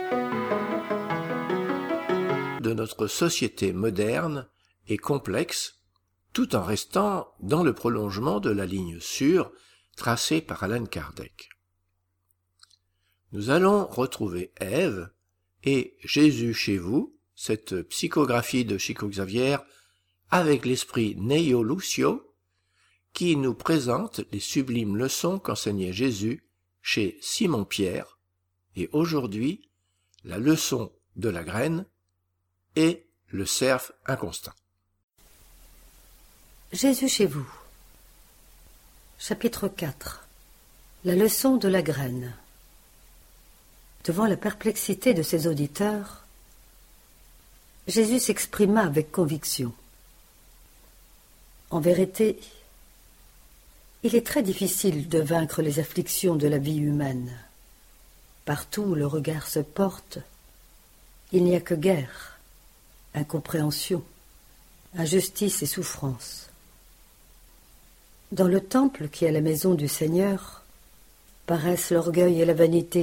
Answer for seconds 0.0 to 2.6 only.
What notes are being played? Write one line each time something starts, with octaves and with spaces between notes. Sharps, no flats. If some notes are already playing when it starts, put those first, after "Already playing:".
Already playing: F#4
B3
A2
G#3
E4
G#3
E3
B3
F#3
C#4
E4
F#3
C#3